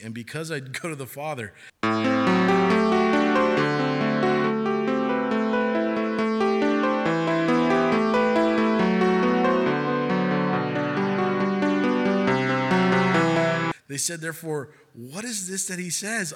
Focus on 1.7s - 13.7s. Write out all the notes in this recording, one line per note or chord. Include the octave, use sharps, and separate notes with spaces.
A2
C4
F#3
G4
A3
F#4
D4
C5
D3
C4
A3
F#4
A3
G4
C4
B4
A3
B4
E4
A3
A3
G4
D4
C5
E3
E4
B3
G4
A3
B4
E4
A3
F#3
F#4
B3
C5
D3
B3
F#3
D3
B2
D4
G3
F#4
G3
D4
B3
G3
C3
C4
F#3
C3
E3
E4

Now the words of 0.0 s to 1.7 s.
And because I go to the Father,